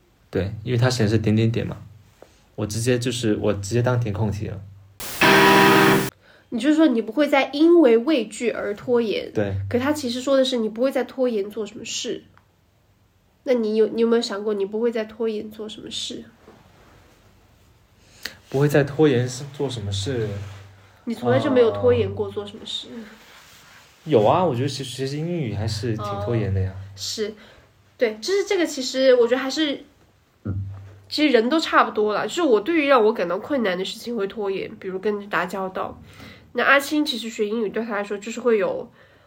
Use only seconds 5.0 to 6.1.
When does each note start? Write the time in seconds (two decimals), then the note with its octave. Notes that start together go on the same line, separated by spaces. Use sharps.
5.22 C3 D#3 G3